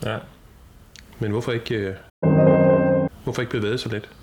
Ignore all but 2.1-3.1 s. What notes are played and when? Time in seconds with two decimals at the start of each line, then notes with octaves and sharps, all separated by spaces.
2.22 F#2 D#3 F#3 C4 C5
2.38 D#5
2.47 C5
2.69 C5